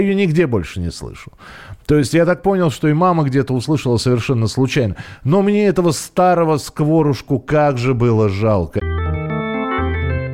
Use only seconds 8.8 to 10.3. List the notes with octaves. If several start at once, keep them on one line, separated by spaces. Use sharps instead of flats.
E2 G4
A4
D#3
A4
A3 A4
C4
F#4
E2 G4
A4
C3
C5